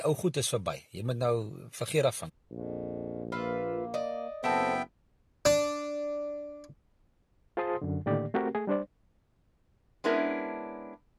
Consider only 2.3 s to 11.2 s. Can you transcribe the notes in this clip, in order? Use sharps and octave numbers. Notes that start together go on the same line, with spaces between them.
A#1 F2
A#3 F4 B4 E5
D5 D#5
F#1 B3 C4 A4 C5 E5 G5 A5
D4
F4 G#4 C5 A5 C6 D#6
F#2 D3
A2 D3 D#3 A#3 G4 D5
A3 C4 F#4 G4 A#4
A3 G#4
G3 D4 C5 D5
G#3 B3 C#4 D4 E4 A#4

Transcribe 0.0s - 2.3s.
ou goed is verby. Jy moet nou vergeet daarvan,